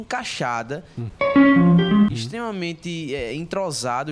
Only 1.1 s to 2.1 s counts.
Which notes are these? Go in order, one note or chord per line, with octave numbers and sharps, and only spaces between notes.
C#5
C#4
F3
G4
G#3